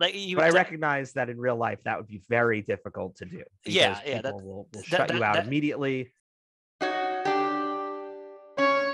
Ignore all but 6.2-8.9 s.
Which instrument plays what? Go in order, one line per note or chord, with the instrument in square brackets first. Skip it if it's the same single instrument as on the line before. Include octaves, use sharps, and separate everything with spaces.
[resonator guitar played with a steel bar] D#4 F#4 C#5
D4 G4
[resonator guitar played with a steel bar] C#4 [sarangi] C#5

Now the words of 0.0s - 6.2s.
like but i recognize that in real life that would be very difficult to do Yeah, yeah, that- people will, will that- shut that- you out that- immediately.